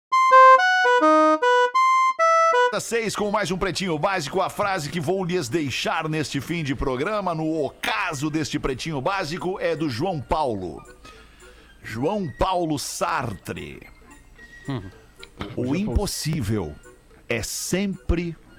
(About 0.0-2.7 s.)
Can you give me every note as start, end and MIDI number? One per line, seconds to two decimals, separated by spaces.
0.12 0.30 84
0.32 0.55 72
0.58 0.85 78
0.85 0.98 71
1.01 1.34 63
1.42 1.65 71
1.75 2.10 84
2.19 2.51 76
2.53 2.66 71